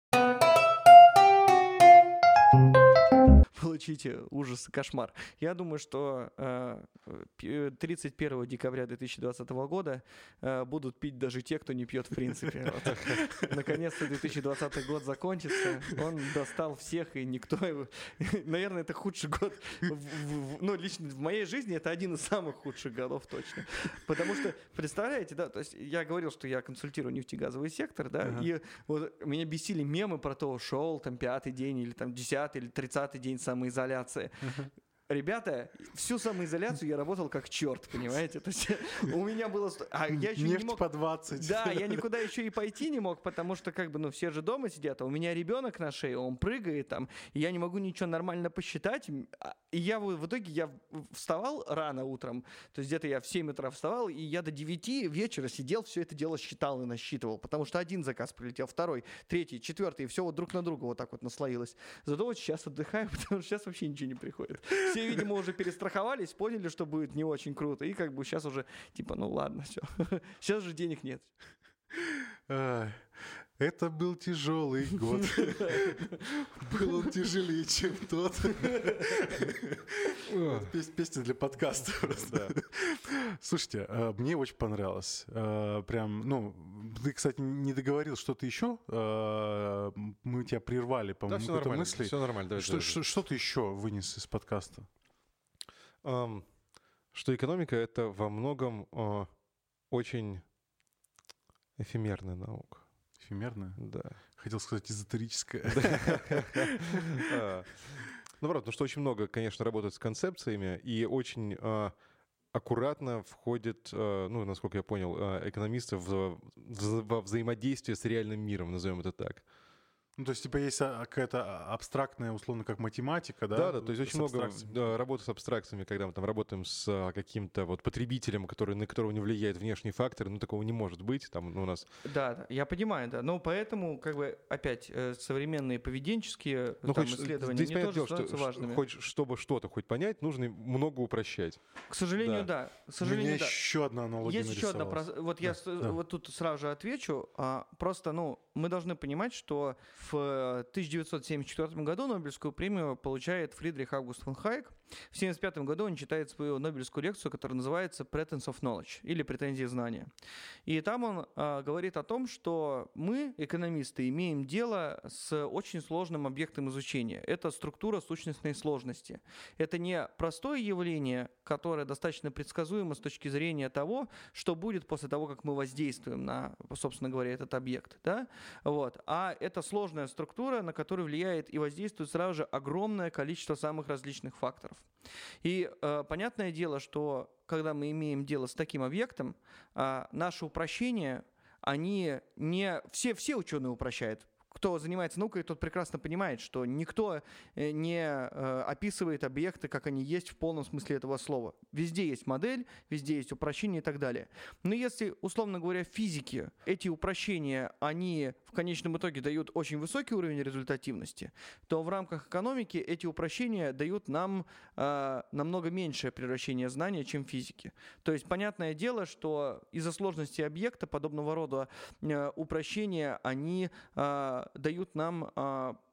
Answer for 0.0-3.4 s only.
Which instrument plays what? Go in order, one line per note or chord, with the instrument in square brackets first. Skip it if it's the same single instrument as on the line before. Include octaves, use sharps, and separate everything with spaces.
[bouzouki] B3
E4
E5
F5
G4
F#4
F4
[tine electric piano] F5
G#5
C3
C5
E5
C4
C#2